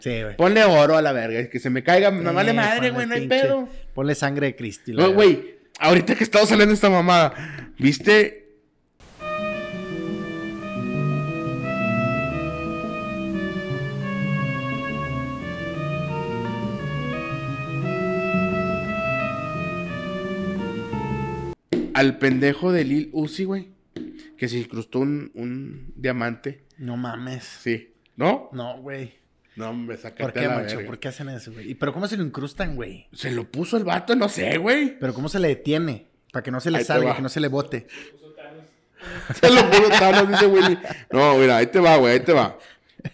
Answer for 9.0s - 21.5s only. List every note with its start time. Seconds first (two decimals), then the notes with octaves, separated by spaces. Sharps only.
9.21 F3 D#5
9.38 G#3
9.55 A3 D5
9.72 F#3
9.90 E3
10.08 G#3
10.24 E4
10.41 G#3
10.58 G3 D#5
10.76 B2
10.94 D3
11.11 A3
11.28 E3
11.45 C3
11.62 G3 E5
11.80 A#2
11.97 C3
12.14 D2
12.31 E3 D#5
12.49 E3
12.66 A3
12.83 A3
13.00 C2
13.17 C2
13.34 F#3 D5
13.52 F#3
13.70 C#3
13.86 G3
14.03 G3 C#5
14.21 D3
14.39 C3
14.56 C3
14.72 A3
14.89 D2
15.07 C3
15.24 D4
15.41 F2 D5
15.58 E3
15.75 D3 D#5
15.93 F2
16.10 F#3 A#4
16.27 A#2
16.45 G#3 D5
16.62 C#2
16.79 D3 C#5
16.97 B3
17.13 E3 D#5
17.31 C#3
17.48 C#3
17.66 E3
17.82 F#3 E5
18.00 F#3
18.17 F#3
18.34 F#2
18.51 C#2 E5
18.69 A3
18.85 G#3 E5
19.03 C3
19.20 G#2 D#5
19.38 D#3
19.55 F2
19.72 F2
19.89 B2 D5
20.06 F#3
20.24 G3
20.41 F2
20.58 A2 A#4
20.76 A2
20.93 C#2 A4
21.10 C#2
21.27 F3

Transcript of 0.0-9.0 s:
Sí, güey. Ponle oro a la verga, es que se me caiga, me vale madre, güey, no hay pedo. Ponle sangre de Cristo. No, güey, ahorita que estaba saliendo esta mamada, ¿viste